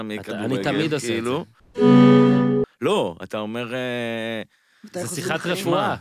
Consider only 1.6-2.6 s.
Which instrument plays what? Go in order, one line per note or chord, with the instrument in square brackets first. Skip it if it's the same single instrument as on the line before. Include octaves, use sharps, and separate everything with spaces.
[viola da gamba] C#3 G3 B3 [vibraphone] G#4